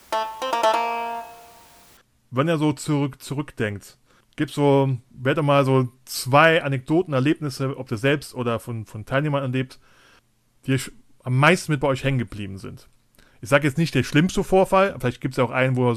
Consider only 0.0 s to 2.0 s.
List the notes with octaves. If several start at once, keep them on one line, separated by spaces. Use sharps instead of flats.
A3
C4
A#3
A3
A#3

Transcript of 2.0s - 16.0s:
Wenn ihr so zurück, zurückdenkt, gibt so, werdet mal so zwei Anekdoten, Erlebnisse, ob ihr selbst oder von, von Teilnehmern erlebt, die am meisten mit bei euch hängen geblieben sind. Ich sage jetzt nicht der schlimmste Vorfall, vielleicht gibt es ja auch einen, wo er